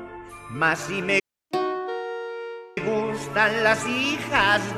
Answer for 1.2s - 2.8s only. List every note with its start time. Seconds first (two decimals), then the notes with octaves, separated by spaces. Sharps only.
1.53 D#4 F#4
1.88 A#4